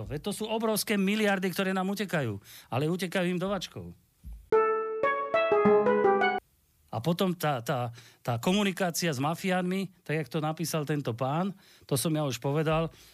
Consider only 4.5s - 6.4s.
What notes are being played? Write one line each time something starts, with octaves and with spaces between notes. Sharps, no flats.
A4
C#5
E5
G#4
G#3
B4
G4
F#5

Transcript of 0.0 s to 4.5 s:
Veď to sú obrovské miliardy, ktoré nám utekajú, ale utekajú im do vačkov.